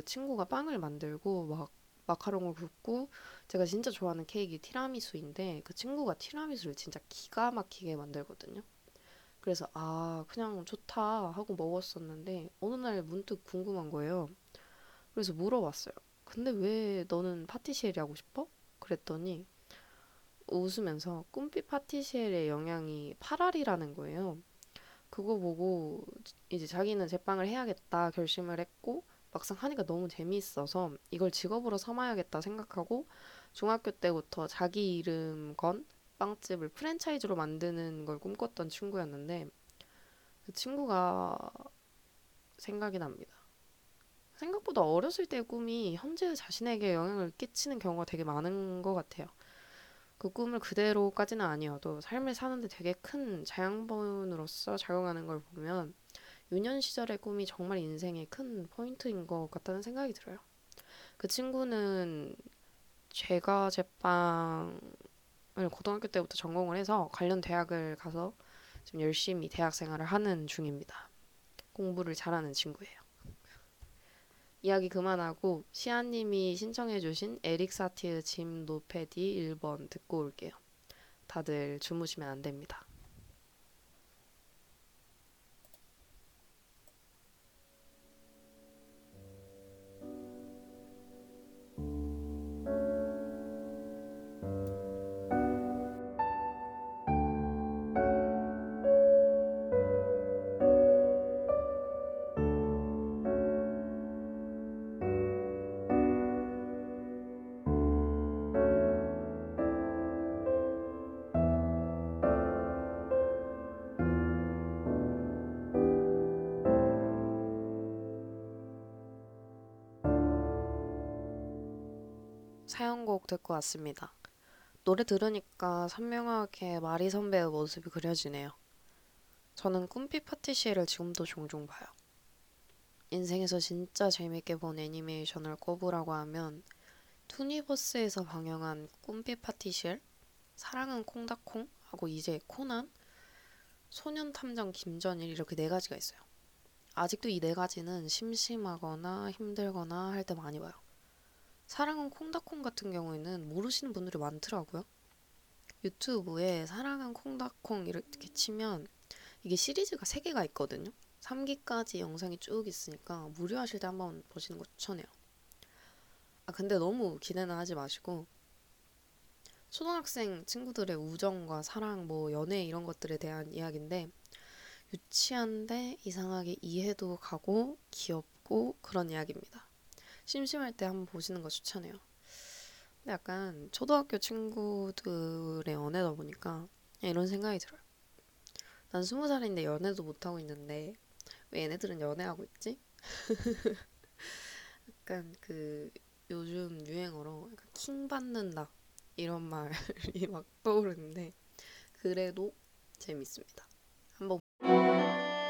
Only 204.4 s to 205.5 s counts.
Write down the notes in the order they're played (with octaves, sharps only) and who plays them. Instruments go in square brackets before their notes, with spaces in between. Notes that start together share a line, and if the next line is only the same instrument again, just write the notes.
[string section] F#3 C4 F#4 B4 [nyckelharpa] E4
[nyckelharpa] D4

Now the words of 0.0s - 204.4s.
친구가 빵을 만들고 막 마카롱을 굽고 제가 진짜 좋아하는 케이크 티라미수인데 그 친구가 티라미수를 진짜 기가 막히게 만들거든요. 그래서 아 그냥 좋다 하고 먹었었는데 어느 날 문득 궁금한 거예요. 그래서 물어봤어요. 근데 왜 너는 파티시엘이 하고 싶어? 그랬더니 웃으면서 꿈빛 파티시엘의 영향이 8알이라는 거예요. 그거 보고 이제 자기는 제빵을 해야겠다 결심을 했고 막상 하니까 너무 재미있어서 이걸 직업으로 삼아야겠다 생각하고 중학교 때부터 자기 이름 건 빵집을 프랜차이즈로 만드는 걸 꿈꿨던 친구였는데 그 친구가 생각이 납니다. 생각보다 어렸을 때의 꿈이 현재 자신에게 영향을 끼치는 경우가 되게 많은 것 같아요. 그 꿈을 그대로까지는 아니어도 삶을 사는데 되게 큰 자양분으로서 작용하는 걸 보면 유년 시절의 꿈이 정말 인생의 큰 포인트인 것 같다는 생각이 들어요. 그 친구는 제가 제빵을 고등학교 때부터 전공을 해서 관련 대학을 가서 지금 열심히 대학 생활을 하는 중입니다. 공부를 잘하는 친구예요. 이야기 그만하고 시아님이 신청해주신 에릭 사티의 짐 노페디 1번 듣고 올게요. 다들 주무시면 안 됩니다. 곡 듣고 왔습니다. 노래 들으니까 선명하게 마리 선배의 모습이 그려지네요. 저는 꿈빛 파티시를 지금도 종종 봐요. 인생에서 진짜 재밌게 본 애니메이션을 꼽으라고 하면 투니버스에서 방영한 꿈빛 파티실, 사랑은 콩닥콩 하고 이제 코난, 소년 탐정 김전일 이렇게 네 가지가 있어요. 아직도 이네 가지는 심심하거나 힘들거나 할때 많이 봐요. 사랑은 콩닥콩 같은 경우에는 모르시는 분들이 많더라고요. 유튜브에 사랑은 콩닥콩 이렇게 치면 이게 시리즈가 3개가 있거든요. 3기까지 영상이 쭉 있으니까 무료하실 때 한번 보시는 거 추천해요. 아 근데 너무 기대는 하지 마시고 초등학생 친구들의 우정과 사랑, 뭐 연애 이런 것들에 대한 이야기인데 유치한데 이상하게 이해도 가고 귀엽고 그런 이야기입니다. 심심할 때 한번 보시는 거 추천해요. 근데 약간 초등학교 친구들의 연애다 보니까 이런 생각이 들어요. 난 스무 살인데 연애도 못하고 있는데 왜 얘네들은 연애하고 있지? 약간 그 요즘 유행어로 킹 받는다 이런 말이 막 떠오르는데 그래도 재밌습니다. 한번